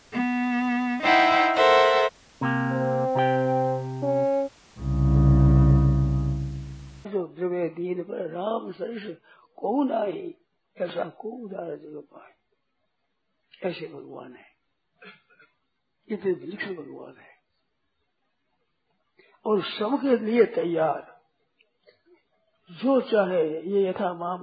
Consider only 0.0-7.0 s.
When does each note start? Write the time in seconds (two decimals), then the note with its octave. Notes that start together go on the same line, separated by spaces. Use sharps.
0.12 B3
1.02 D#4 E4 C5 E5 F#5 G5
1.54 A4 A#4 C5 E5 F#5
2.41 C3 A#3 G4
2.73 C4
3.15 C3 G4 G5
4.03 C#4
4.80 C2 C#3